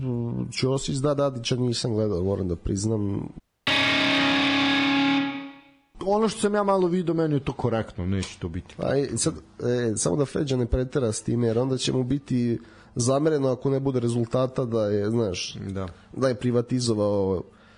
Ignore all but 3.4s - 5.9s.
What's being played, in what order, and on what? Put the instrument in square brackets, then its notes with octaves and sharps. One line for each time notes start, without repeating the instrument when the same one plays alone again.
[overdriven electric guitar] C#4 D#4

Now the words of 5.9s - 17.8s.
Ono što sam ja malo vidio, meni je to korektno, neće to biti. Pa, sad, e, samo da Feđa ne pretera s time, jer onda će mu biti zamereno ako ne bude rezultata da je, znaš, da, da je privatizovao